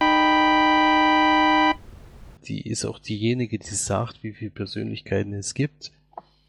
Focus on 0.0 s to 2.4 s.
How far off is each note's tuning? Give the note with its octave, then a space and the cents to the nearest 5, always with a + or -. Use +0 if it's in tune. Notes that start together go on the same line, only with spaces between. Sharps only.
D#4 -20 G5 +0 B5 +0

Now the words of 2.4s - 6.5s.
Die ist auch diejenige, die sagt, wie viele Persönlichkeiten es gibt.